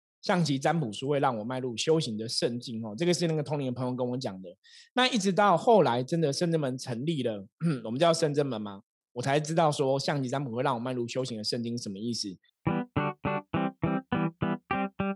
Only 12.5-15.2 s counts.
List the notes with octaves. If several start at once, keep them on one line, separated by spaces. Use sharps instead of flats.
E3 G3 B3
D3 G3 D4 F#4
D3 G3 D4 F#4
E3 G3 C4
E3 G3 C4
E3 G3 B3
E3 G3 B3
G3 C4 G4
G3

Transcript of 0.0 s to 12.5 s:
象棋占卜书会让我迈入修行的圣境哦，这个是那个通灵的朋友跟我讲的。那一直到后来真的圣真门成立了，我们叫圣真门嘛，我才知道说象棋占卜会让我迈入修行的圣境什么意思。